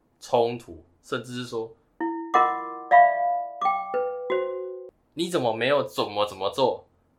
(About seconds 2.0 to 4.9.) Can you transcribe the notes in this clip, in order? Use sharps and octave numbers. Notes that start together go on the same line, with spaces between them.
E4
F4 A#4 D#5 F#5 C6 D6
D5 E5 F5 B5 C#6
G5 D6
B4
F#4 C5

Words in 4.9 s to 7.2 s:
你怎么没有怎么怎么做，